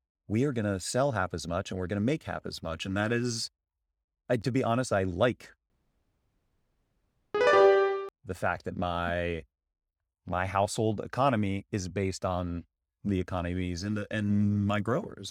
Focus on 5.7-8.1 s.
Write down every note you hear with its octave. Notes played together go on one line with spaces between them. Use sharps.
G#4
B4
D5
G4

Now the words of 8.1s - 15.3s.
the fact that my my household economy is based on the economies and the and my growers.